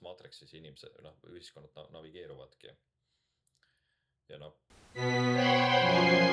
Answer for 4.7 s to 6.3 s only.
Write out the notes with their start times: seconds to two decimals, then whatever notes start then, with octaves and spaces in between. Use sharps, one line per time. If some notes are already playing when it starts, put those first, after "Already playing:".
4.93 B2 B3 B6
5.33 C5 C#5 F#5 G5 B5 C6
5.79 F#2 F3 G#5 C6 C7